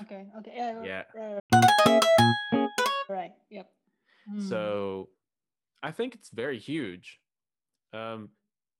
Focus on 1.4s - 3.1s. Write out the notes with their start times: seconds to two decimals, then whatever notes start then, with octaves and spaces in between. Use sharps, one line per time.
1.52 A#2 F#5
1.62 F#5
1.68 G#5
1.78 D#5
1.86 A#3 C#4 G#4 E5
2.02 E5
2.18 A#2 G#5
2.52 A#3 C#4 G#4
2.78 B4
2.86 C#5